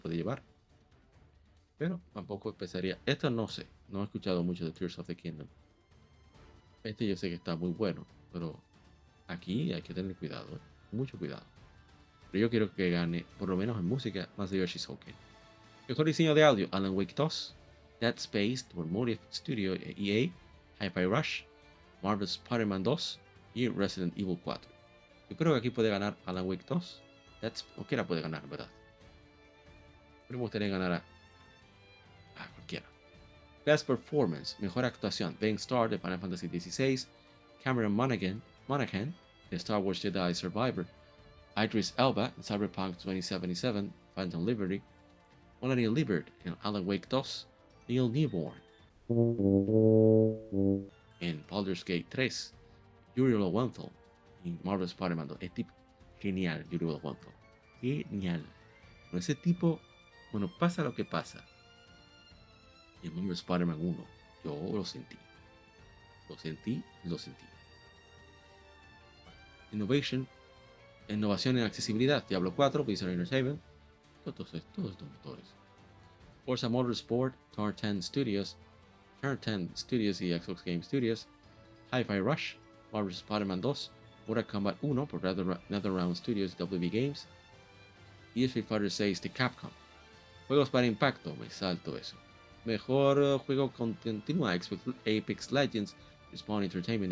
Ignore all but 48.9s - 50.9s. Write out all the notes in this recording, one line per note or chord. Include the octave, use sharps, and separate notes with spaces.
A#2
G2
A2
G2